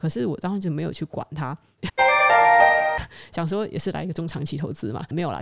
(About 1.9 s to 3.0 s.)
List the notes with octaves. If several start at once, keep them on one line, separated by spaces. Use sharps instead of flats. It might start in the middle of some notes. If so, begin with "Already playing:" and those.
C5 G5 A#5
D5
D5
A#4 F5 A5
D#5 G5